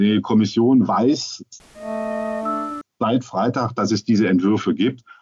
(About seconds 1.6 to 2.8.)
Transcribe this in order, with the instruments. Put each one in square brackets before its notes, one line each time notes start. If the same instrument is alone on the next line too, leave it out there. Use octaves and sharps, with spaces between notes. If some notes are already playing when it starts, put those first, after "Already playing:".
[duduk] A3 [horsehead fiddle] D#5
[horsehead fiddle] D4 [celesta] E6